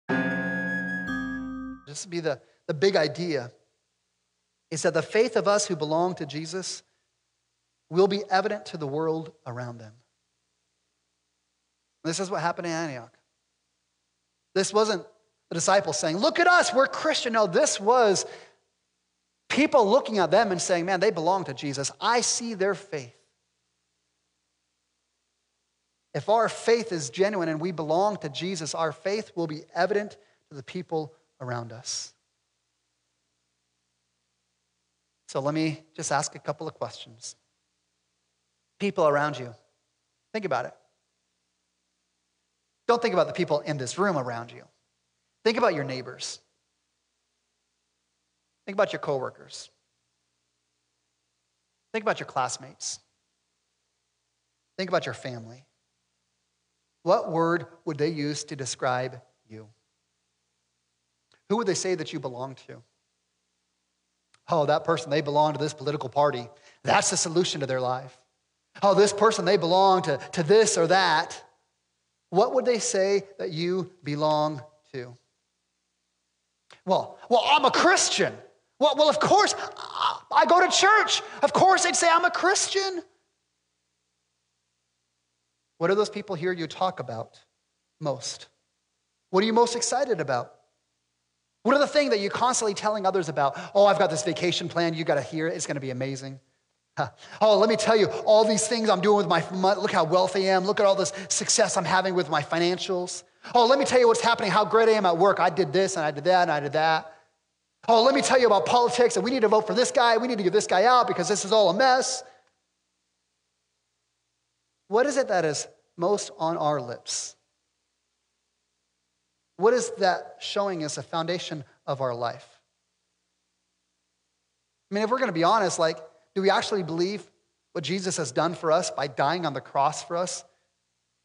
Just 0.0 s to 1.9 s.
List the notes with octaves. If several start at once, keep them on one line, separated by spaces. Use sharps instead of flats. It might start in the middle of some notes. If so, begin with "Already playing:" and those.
F2 C3 F#3 C#4 C5 F#5 G#6
G#1 C4 D6 D#6 G6